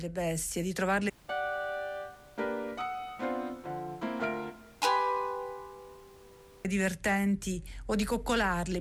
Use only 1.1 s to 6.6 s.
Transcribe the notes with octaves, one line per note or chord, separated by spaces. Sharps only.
G4 D5 F#5
A#3 D4 G4 A#4 B4
F#5 D#6 E6 C#7
B3 C4 D4 F4 C5
D3 F3
A#3 C4 E4
D2 F4 A#4 E5 F6 D7
G4 B4 G#5 C6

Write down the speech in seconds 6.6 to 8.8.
divertenti o di coccolarle,